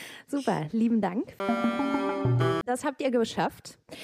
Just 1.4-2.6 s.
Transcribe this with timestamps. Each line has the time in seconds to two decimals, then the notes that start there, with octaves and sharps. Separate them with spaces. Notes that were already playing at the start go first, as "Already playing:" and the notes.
Already playing: G3
1.49 A#3
1.64 A#3
1.79 C#4
1.94 C#4
2.09 C#4
2.25 B2
2.40 E3 G4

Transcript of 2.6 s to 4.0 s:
Das habt ihr geschafft.